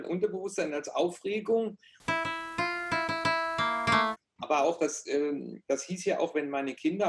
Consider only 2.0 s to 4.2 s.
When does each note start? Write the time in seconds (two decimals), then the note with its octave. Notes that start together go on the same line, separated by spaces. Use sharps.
2.08 E4
2.25 E4
2.58 F4
2.92 E4
3.09 E4
3.25 E4
3.58 A#3
3.87 A3 A#3